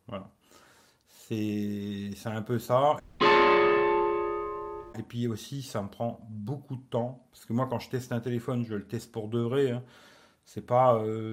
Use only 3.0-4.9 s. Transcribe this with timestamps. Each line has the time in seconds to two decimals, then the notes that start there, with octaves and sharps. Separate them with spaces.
3.21 F4 G#4 B4 C#5 D5 A5